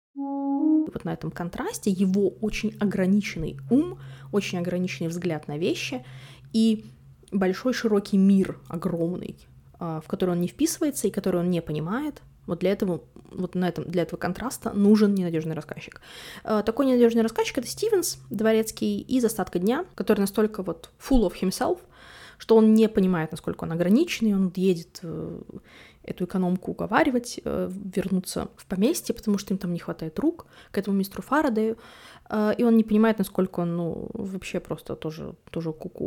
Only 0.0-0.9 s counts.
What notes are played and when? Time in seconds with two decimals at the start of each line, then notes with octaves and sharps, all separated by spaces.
0.15 C#4
0.58 D#4